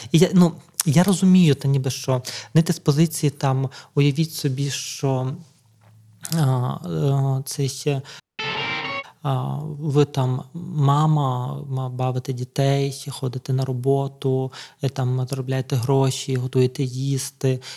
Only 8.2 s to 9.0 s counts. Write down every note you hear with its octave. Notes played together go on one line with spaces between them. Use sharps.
C3 A4
C4 A#4
C#5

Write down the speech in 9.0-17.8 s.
ви там мама, бавите дітей, ходите на роботу, е, там заробляєте гроші, готуєте їсти,